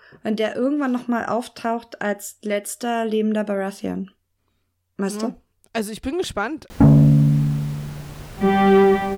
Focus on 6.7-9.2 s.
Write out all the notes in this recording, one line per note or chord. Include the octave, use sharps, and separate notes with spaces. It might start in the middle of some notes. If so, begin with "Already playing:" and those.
D3 A3 C#4
G3 G4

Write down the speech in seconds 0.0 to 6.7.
wenn der irgendwann noch mal auftaucht als letzter lebender Baratheon. Weißt Ja. du? Also ich bin gespannt.